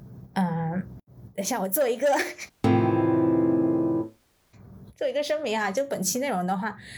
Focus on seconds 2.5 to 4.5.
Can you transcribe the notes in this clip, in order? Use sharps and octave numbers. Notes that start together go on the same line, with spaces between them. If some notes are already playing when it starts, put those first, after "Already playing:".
F2 A2 C3 D#3 E3